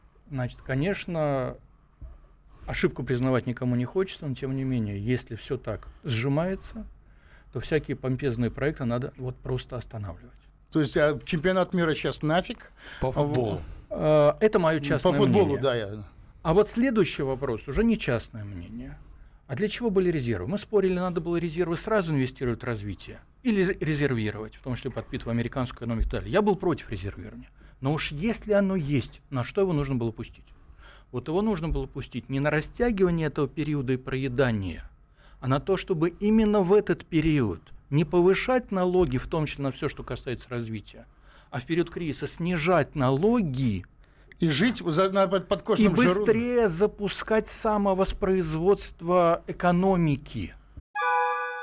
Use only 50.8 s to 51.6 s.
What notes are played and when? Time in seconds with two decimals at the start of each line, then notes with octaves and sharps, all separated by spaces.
50.95 G#5
50.99 D6
51.02 B4